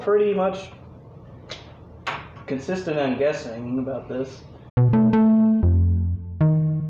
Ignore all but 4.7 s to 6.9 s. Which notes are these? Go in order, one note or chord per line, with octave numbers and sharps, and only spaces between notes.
B2
A3
A3
F2
D#3